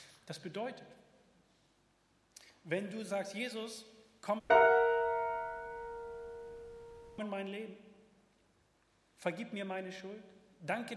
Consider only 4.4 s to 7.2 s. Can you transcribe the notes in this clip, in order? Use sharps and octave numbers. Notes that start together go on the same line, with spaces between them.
A#4 E5 F#5 A#5